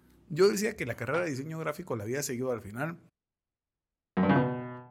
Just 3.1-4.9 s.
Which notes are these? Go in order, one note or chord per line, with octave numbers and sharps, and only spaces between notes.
F#2
G2
C#3
B2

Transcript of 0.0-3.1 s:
Yo decía que la carrera de diseño gráfico la había seguido al final,